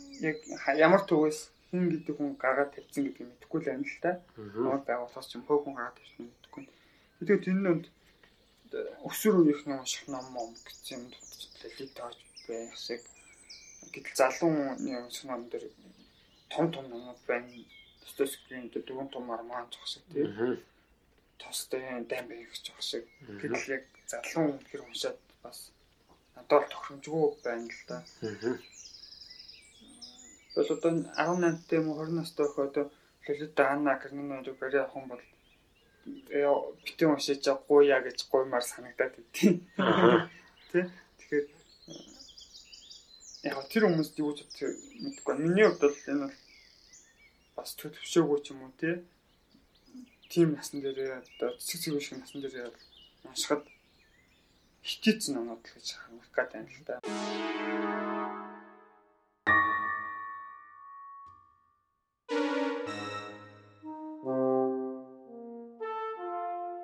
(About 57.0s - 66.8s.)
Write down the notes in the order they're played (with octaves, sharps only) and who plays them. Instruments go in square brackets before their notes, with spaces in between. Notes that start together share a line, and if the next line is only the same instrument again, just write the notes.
[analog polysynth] G#3 D#4 E4 F#4 G#4 A4
[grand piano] C#6 D6 A6 A#6
[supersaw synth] C#4 D4 A#4 B4
G#2 E6 A#6
[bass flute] D#4
[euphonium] C3 [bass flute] G4
[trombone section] A#3
A4
F4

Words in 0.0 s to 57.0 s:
яг ямар төвөөс хин гэдэг хүн гаргаад тавьсан гэдгийг мэдэхгүй л байна л та. Ямар байгууллагаас ч юм хөөх хүн гаргаад тавьсан мэдэхгүй. Тэгэхээр тэр нь өсвөр үеийнхний унших ном ном гэсэн юм дутчлалыг тааж байх шиг гэтэл залуу хүний унших ном дээр том том номууд байна. Достоевскийн дөрвөн том арман зах шиг тийм. Тостой дайм байх шиг. Гэтэл яг залуу хэр уншаад бас надад тохиромжгүй байна л да. Бол одоо 18 дэх юм 20 настай охид Лолита Анна Карниныг барай авах юм бол битэн уншиж гуйя гэж гуймаар санагдаад байдیں۔ Тэ? Тэгэхээр яг тэр хүмүүст юу ч мэдгүй. Миний хувьд бол энэ бол бас төвшөөгүй ч юм уу тий. Тим насн дээр одоо цэцэг цэвэр шиг насн дээр уншихад хитээц номнууд л гэж харах гэдэг юм л да.